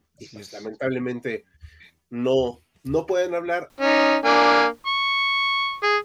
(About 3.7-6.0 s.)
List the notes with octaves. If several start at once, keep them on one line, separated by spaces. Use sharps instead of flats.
C#4 D#4
A#3 D4 G#5
C#6
G#4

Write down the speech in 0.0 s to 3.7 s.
y pues es. lamentablemente no, no pueden hablar.